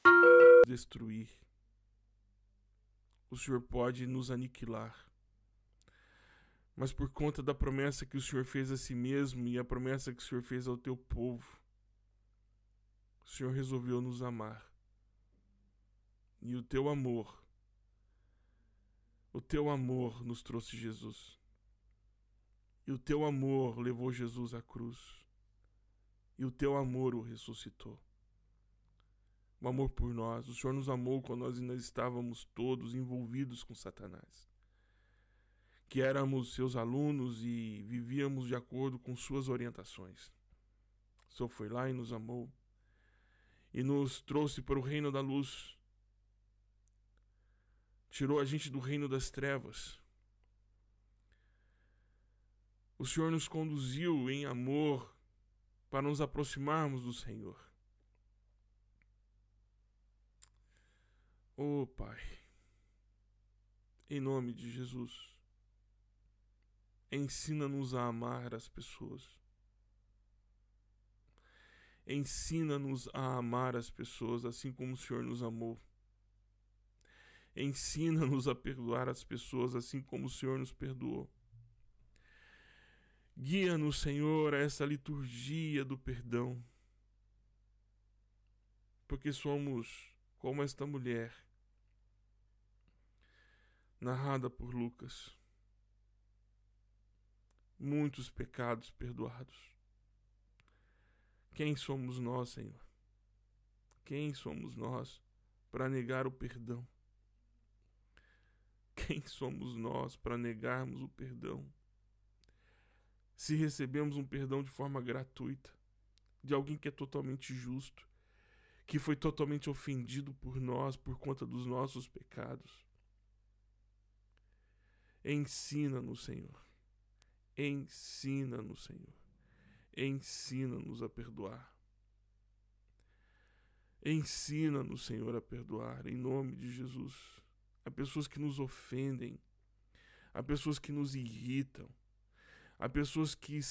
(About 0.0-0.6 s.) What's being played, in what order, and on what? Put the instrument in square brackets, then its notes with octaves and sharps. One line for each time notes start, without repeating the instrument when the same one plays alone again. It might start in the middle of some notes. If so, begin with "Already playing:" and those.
[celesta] F4 C#6 F6
B4
B4